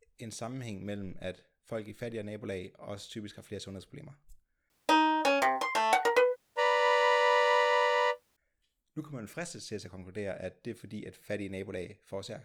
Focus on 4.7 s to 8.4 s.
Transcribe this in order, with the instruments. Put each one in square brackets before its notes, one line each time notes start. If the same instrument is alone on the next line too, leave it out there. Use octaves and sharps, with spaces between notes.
[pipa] D#4
C#4
C3
C6
A3
F#5
A#4
B4
[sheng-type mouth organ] B4 D5 A#5 B5